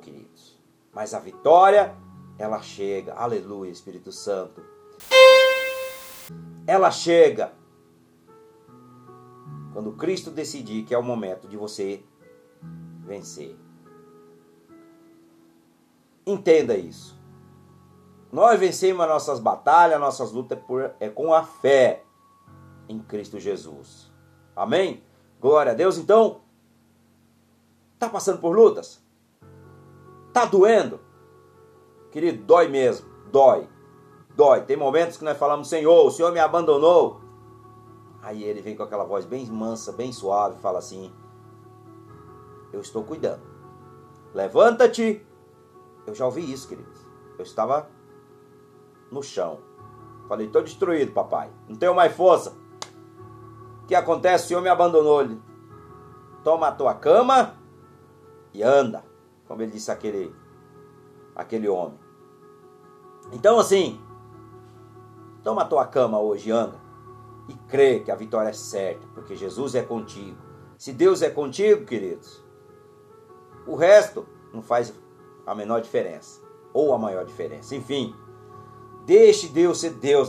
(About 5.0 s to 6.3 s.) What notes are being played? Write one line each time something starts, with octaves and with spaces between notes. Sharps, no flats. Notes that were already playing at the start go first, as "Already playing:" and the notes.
C5